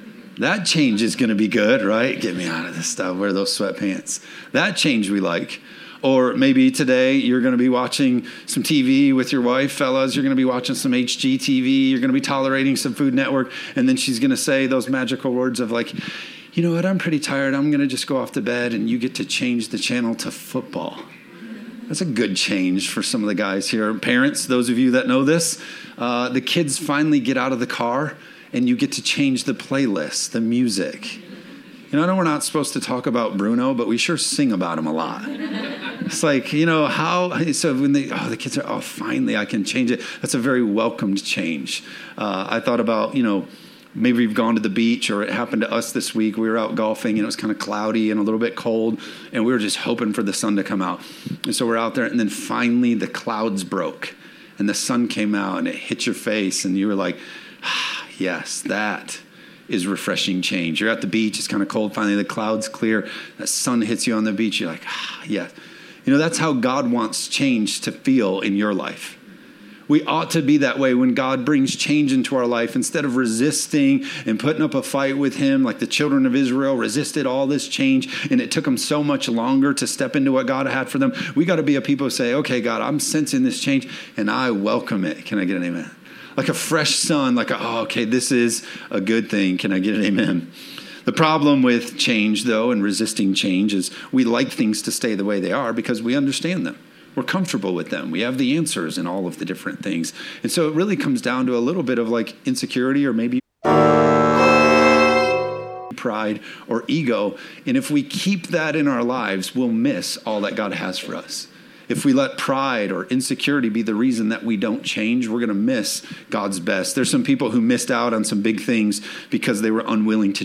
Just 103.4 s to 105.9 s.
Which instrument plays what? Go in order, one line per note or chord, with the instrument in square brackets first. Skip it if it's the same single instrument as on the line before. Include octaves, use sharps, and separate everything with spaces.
[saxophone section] D#2 E5 [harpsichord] A2 D#3 A#3 [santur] F#4 A#4 D5
[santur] F#4 B4 [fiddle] C5